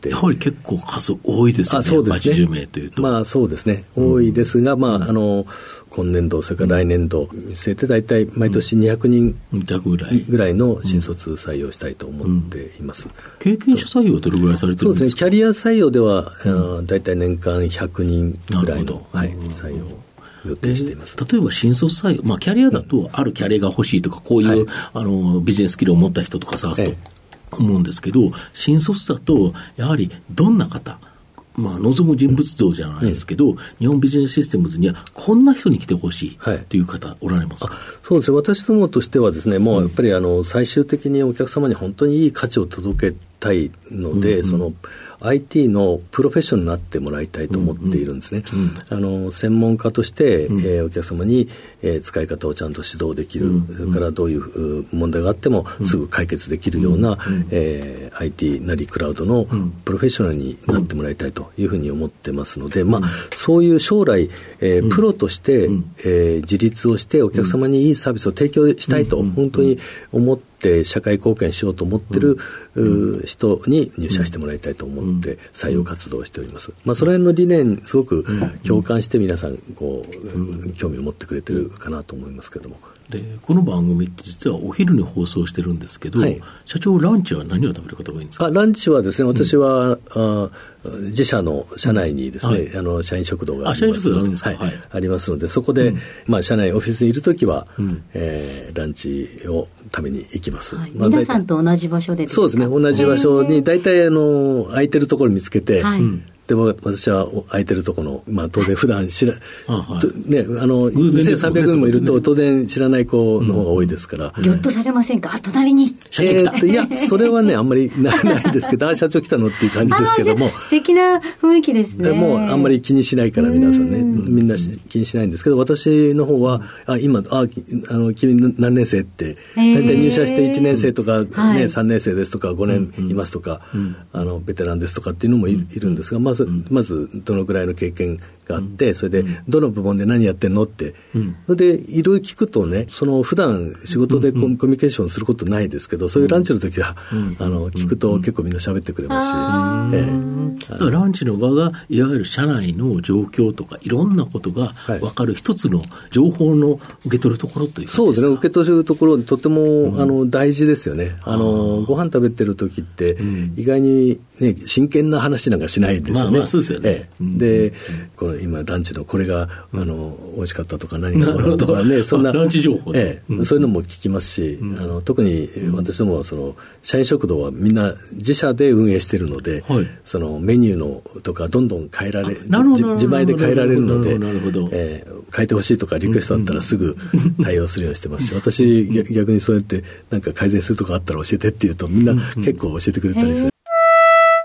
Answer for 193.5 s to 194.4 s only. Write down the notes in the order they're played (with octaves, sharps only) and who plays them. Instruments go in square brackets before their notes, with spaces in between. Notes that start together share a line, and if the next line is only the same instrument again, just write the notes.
[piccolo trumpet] E5